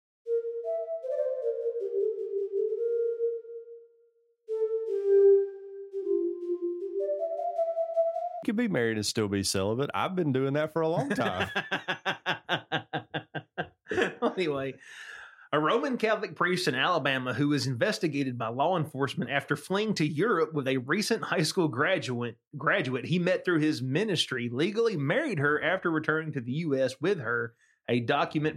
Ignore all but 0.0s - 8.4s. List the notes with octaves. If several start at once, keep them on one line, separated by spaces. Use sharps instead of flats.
A#4
E5
C5
D5
C5
A#4
A#4
G4
A4
G4
G4
A4
A4
A#4
A4
G4
G4
F4
F4
G4
D5
E5
F5
E5
E5
E5
F5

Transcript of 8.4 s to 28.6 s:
could be married and still be celibate. I've been doing that for a long time. anyway, a Roman Catholic priest in Alabama who was investigated by law enforcement after fleeing to Europe with a recent high school graduate graduate he met through his ministry legally married her after returning to the U.S. with her. A document